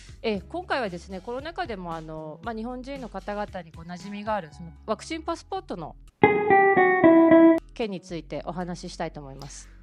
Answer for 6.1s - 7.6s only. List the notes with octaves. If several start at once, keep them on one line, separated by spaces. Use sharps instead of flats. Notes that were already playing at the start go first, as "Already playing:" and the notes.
G#4
G4
F#4
E4
E4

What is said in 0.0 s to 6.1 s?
え今回はですねコロナ禍でもあの、まあ、日本人の方々にこう馴染みがあるそのワクチンパスポートの